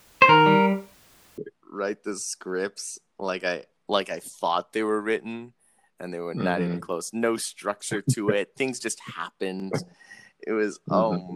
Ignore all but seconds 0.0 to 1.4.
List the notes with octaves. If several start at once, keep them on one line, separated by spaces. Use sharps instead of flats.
C5
D#3 A#4
G3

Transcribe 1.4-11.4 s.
write the scripts like I like I thought they were written and they were not even Mhm. close. No structure to it. Things just happened. It was oh Mhm.